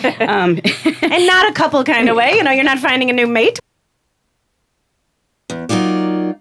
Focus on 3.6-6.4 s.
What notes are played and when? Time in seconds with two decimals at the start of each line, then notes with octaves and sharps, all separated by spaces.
5.50 E2
5.69 F#3 A#3 D#4 F4 D5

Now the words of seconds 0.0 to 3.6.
um, and not a couple kind of way. You know, you're not finding a new mate.